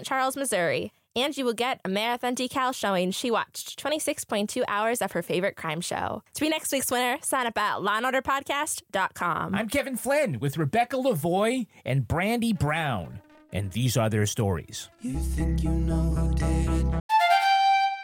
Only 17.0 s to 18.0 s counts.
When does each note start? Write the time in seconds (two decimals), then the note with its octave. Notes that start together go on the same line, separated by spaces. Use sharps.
17.09 A5
17.20 F5
17.30 G5
17.41 G5